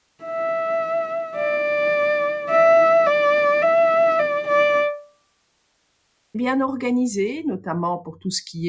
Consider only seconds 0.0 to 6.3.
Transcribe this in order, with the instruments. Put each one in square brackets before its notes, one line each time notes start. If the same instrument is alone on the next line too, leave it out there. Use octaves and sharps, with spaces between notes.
[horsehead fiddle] E5
D5
E5
D5
E5
D5
D5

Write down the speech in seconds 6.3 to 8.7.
bien organisés, notamment pour tout ce qui